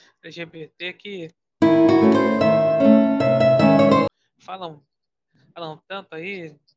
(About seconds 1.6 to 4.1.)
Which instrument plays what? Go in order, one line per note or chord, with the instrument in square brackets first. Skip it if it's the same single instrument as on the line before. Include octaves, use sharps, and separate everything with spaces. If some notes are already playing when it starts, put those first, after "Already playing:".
[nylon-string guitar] D#3 E4
F#4
A3 C#4
C5
D#3 E5
A3 C#4
C3 E5
E5
D#3 G#3 C#4 E5
C#5
C5